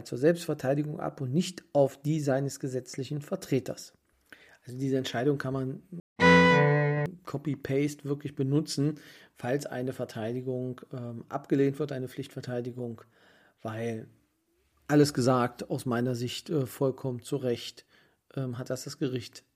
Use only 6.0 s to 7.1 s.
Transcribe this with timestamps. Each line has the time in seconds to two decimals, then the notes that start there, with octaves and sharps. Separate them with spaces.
6.19 F2 B4
6.53 D3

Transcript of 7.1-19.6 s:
Copy-Paste wirklich benutzen, falls eine Verteidigung ähm, abgelehnt wird, eine Pflichtverteidigung, weil alles gesagt, aus meiner Sicht äh, vollkommen zu Recht, ähm, hat das das Gericht